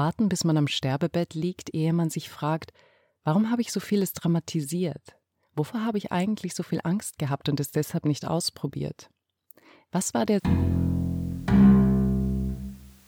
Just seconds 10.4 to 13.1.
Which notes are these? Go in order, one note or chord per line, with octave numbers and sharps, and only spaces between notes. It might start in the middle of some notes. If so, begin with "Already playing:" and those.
F1
C2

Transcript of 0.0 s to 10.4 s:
warten, bis man am Sterbebett liegt, ehe man sich fragt, warum habe ich so vieles dramatisiert? Wovor habe ich eigentlich so viel Angst gehabt und es deshalb nicht ausprobiert? Was war der